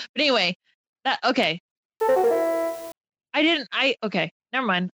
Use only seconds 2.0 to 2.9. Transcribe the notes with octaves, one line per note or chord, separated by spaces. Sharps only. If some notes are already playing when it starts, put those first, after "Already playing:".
A4
C4
F#4
A#3
E4